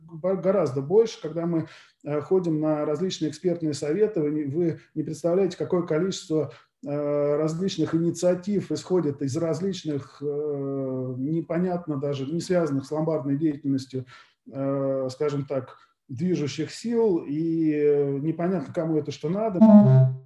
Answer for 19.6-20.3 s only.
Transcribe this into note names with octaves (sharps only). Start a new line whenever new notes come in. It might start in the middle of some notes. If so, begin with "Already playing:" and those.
A3
G#3
C3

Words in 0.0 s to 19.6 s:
гораздо больше, когда мы э, ходим на различные экспертные советы, вы не, вы не представляете, какое количество различных инициатив исходит из различных, непонятно даже, не связанных с ломбардной деятельностью, скажем так, движущих сил, и э, непонятно, кому это что надо.